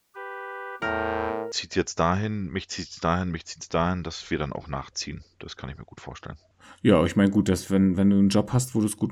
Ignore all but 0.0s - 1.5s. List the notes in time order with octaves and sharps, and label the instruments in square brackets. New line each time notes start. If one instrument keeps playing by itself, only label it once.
[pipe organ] G4 B4
[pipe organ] E2 G5 [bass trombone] A2 [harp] A#4